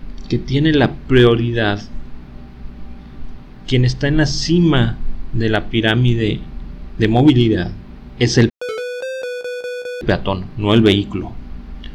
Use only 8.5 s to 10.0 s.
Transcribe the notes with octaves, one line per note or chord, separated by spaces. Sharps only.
B4
A4
B4
C5
B4
B4
B4
B4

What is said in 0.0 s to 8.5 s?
que tiene la prioridad quien está en la cima de la pirámide de movilidad es el